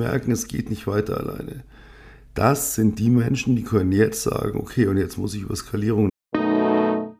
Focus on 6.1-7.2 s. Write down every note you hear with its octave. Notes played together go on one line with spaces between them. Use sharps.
F#2 B2 A3 D#4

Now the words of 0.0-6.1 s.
merken, es geht nicht weiter alleine, das sind die Menschen, die können jetzt sagen, okay, und jetzt muss ich über Skalierung